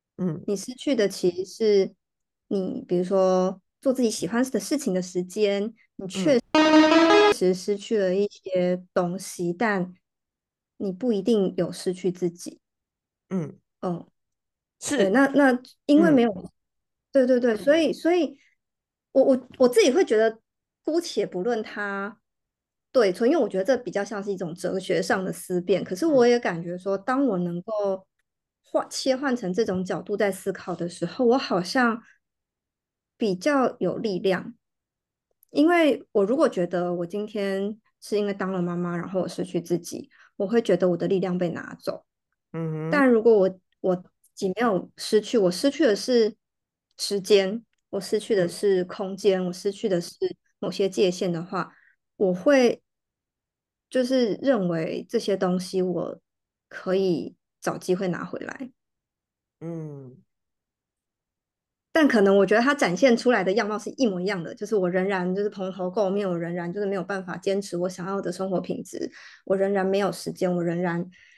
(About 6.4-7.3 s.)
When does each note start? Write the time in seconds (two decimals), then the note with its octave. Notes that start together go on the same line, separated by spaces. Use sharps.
6.55 D#4
6.72 D#4
6.91 E4
7.10 G#4